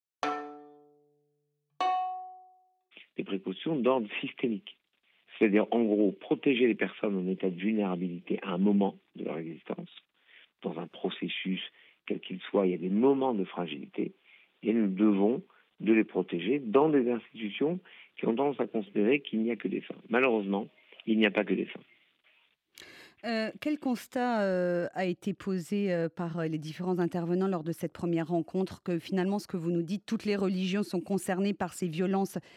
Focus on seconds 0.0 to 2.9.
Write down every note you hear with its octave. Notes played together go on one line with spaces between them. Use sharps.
D3
F#4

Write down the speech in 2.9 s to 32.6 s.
des précautions d'ordre systémique. C'est-à-dire, en gros, protéger les personnes en état de vulnérabilité à un moment de leur existence, dans un processus, quel qu'il soit, il y a des moments de fragilité, et nous devons de les protéger dans des institutions qui ont tendance à considérer qu'il n'y a que des fins. Malheureusement, il n'y a pas que des fins. Euh, quel constat euh, a été posé euh, par les différents intervenants lors de cette première rencontre? Que finalement ce que vous nous dites, toutes les religions sont concernées par ces violences